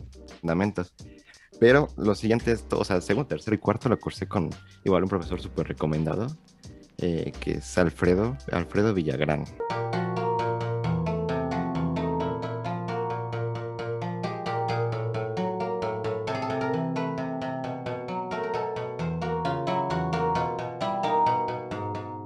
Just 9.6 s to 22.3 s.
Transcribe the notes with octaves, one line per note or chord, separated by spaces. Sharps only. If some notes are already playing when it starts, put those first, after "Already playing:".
Already playing: A#4
A#2 G4
F3 F#4
A#3
A#2
A#2
E2
A3
C3
F3 F#4
E2
A3 D#4
A#2 E4
A#2 E4
F3 F4
A#3 F#4
A#2
A#2
A#2
A#2
F3
G#3 G4
A#2 G4
A#2 G#4
A2
A2
F#3
A#3
A2
A2
C3 A4
G#4
A4
C3
A#4
E3
A3 B4
C3
C3
B2
B2
F#3
A3 A#4
A#4
B2 A4
B2
E2 C5
A#3 F#4
C#3 F4
F#3 E4
E2 F#4
A#3 F#4
B2 F4
B2
G3 E4
A#3 D#4
B2
B2
G#2
G#2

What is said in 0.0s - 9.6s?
fundamentos. Pero los siguientes, o sea, segundo, tercero y cuarto lo cursé con igual un profesor súper recomendado, eh, que es Alfredo, Alfredo Villagrán.